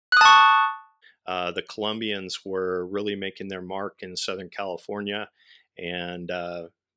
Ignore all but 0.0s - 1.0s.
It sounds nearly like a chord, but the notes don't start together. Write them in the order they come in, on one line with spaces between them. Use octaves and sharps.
F#6 D#6 A5 C#6